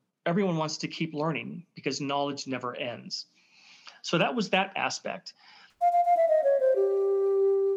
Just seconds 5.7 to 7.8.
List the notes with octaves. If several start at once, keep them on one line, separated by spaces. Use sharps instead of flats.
F5
F5
F5
E5
D#5
C#5
C5
G4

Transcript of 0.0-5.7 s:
Everyone wants to keep learning because knowledge never ends. So that was that aspect.